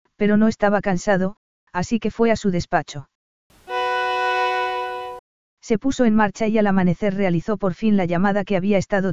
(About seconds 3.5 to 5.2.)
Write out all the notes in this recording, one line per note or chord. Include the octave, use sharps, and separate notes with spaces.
F#4 B4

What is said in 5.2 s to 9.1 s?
Se puso en marcha y al amanecer realizó por fin la llamada que había estado